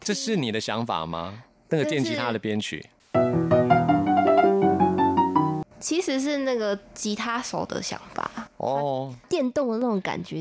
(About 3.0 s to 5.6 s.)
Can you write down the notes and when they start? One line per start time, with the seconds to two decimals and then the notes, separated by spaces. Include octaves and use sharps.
3.14 B2 E5
3.33 E2
3.51 B2 D#5
3.70 E1 F5
3.88 G2 F5
4.06 G2 F#5
4.17 F5
4.25 G3 E5
4.37 F5
4.43 G3
4.62 F#1 F#5
4.80 F#3 G#5
4.98 F#2 A5
5.17 F#3 A#5
5.35 D#3 B5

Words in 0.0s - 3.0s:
这是你的想法吗？那个电吉他的编曲